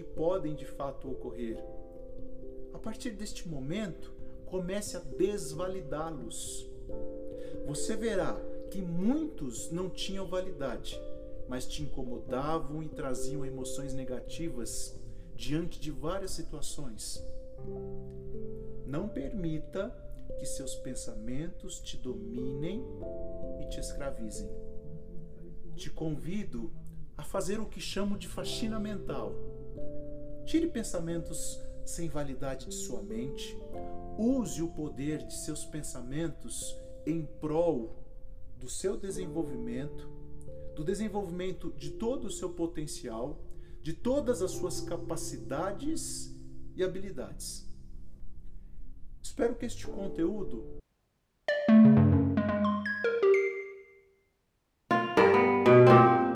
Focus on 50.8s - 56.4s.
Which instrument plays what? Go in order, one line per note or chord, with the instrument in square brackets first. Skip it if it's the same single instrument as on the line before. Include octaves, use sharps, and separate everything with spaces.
[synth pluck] D5
A3
C#3
G2
F#2
G#3
G#3
C6
G#6
A#4
G4
C7
[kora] F4
G2 A#4
B3
B2
A#2 C4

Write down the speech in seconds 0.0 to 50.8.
podem de fato ocorrer. A partir deste momento, comece a desvalidá-los. Você verá que muitos não tinham validade, mas te incomodavam e traziam emoções negativas diante de várias situações. Não permita que seus pensamentos te dominem e te escravizem. Te convido a fazer o que chamo de faxina mental. Tire pensamentos sem validade de sua mente. Use o poder de seus pensamentos em prol do seu desenvolvimento, do desenvolvimento de todo o seu potencial, de todas as suas capacidades e habilidades. Espero que este conteúdo